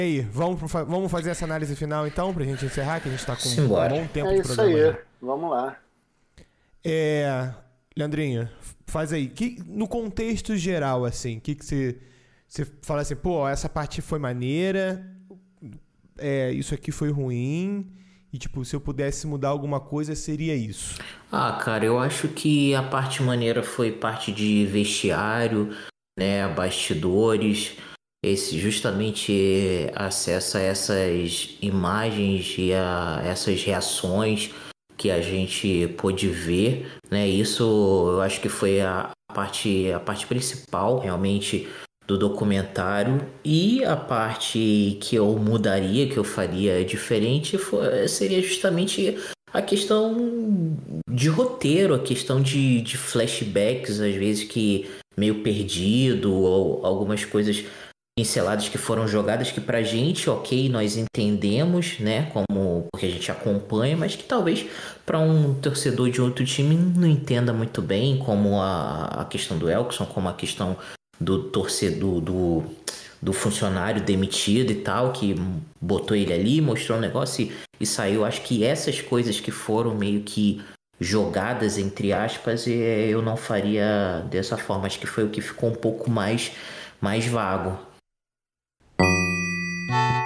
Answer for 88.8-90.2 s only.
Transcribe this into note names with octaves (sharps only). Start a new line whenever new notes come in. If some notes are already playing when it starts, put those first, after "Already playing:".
F#2 F3 D6 B6 D#7
B2 F#4 A4